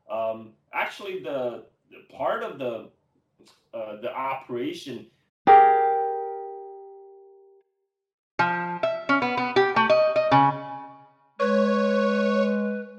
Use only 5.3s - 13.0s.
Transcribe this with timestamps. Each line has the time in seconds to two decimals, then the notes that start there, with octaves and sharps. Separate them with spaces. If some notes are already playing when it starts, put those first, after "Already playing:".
5.47 G4 G#4 A#4
8.39 F3
8.83 E5
9.09 C#4
9.22 B3
9.37 B3
9.56 G4
9.76 A3
9.89 D#5
10.16 D#5
10.31 C#3
11.40 G#3 B4 C#5